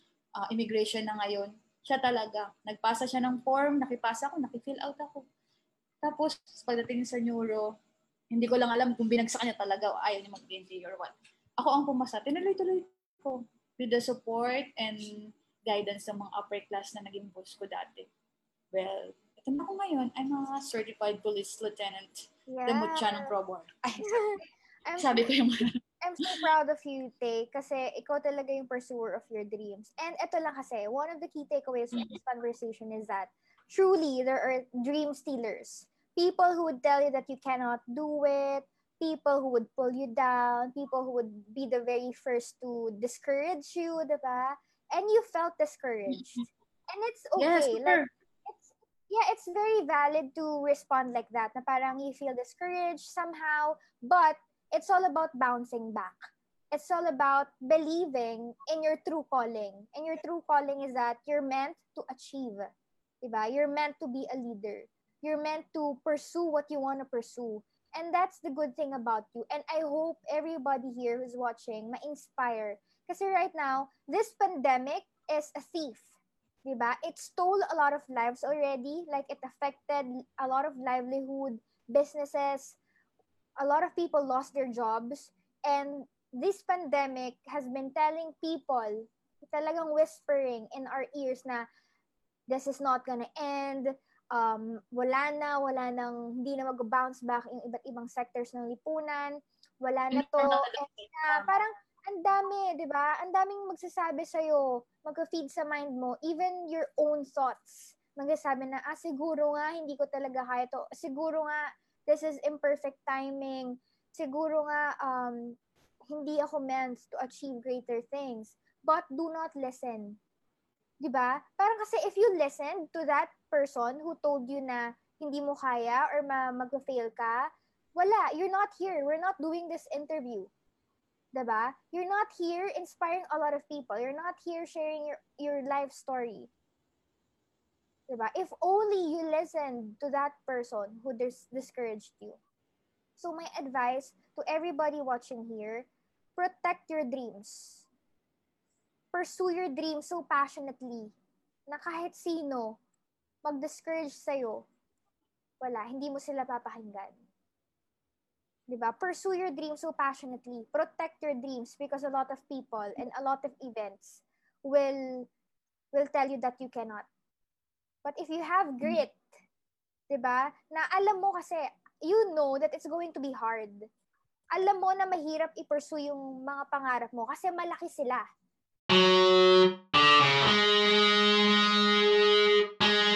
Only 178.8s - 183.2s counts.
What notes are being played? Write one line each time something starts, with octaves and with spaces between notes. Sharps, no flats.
F#3
D3
C#3
A3
G#3
G#3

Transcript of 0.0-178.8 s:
uh, immigration na ngayon siya talaga. Nagpasa siya ng form, nakipasa ako, nakifill out ako. Tapos, pagdating sa neuro, hindi ko lang alam kung binagsak niya talaga o ayaw niya mag-PNP or what. Ako ang pumasa. Tinuloy-tuloy ko with the support and guidance ng mga upper class na naging boss ko dati. Well, ito na ako ngayon. I'm a certified police lieutenant. Yeah. Demutya ng Probor. Ay, sabi ko yung I'm so proud of you, Tay, kasi ikaw talaga yung pursuer of your dreams. And ito lang kasi, one of the key takeaways from this mm-hmm. conversation is that truly there are dream stealers. People who would tell you that you cannot do it, people who would pull you down, people who would be the very first to discourage you, diba? And you felt discouraged. Mm-hmm. And it's okay. Yes, like, it's, yeah, it's very valid to respond like that, na parang you feel discouraged somehow, but it's all about bouncing back. It's all about believing in your true calling. And your true calling is that you're meant to achieve. Diba? You're meant to be a leader. You're meant to pursue what you want to pursue. And that's the good thing about you. And I hope everybody here who's watching ma-inspire. Because right now, this pandemic is a thief. Diba? It stole a lot of lives already. Like it affected a lot of livelihood, businesses. A lot of people lost their jobs. And this pandemic has been telling people, talagang whispering in our ears na this is not gonna end, um, wala na, wala nang, hindi na mag-bounce back yung iba't ibang sectors ng lipunan, wala na to. And, uh, parang, ang dami, di ba? Ang daming magsasabi sa'yo, mag-feed sa mind mo, even your own thoughts. Magsasabi na, ah, siguro nga, hindi ko talaga kaya to. Siguro nga, this is imperfect timing. Siguro nga, um, hindi ako meant to achieve greater things. But do not listen. ba? Parang kasi if you listen to that person who told you na hindi mo kaya or ma- mag-fail ka, wala, you're not here. We're not doing this interview. 'di ba? You're not here inspiring a lot of people. You're not here sharing your your life story. 'Di ba? If only you listen to that person who dis- discouraged you. So my advice to everybody watching here, protect your dreams. Pursue your dreams so passionately na kahit sino mag-discourage sa'yo, wala, hindi mo sila papakinggan. 'di ba? Pursue your dreams so passionately. Protect your dreams because a lot of people and a lot of events will will tell you that you cannot. But if you have grit, 'di ba? Na alam mo kasi you know that it's going to be hard. Alam mo na mahirap i-pursue yung mga pangarap mo kasi malaki sila.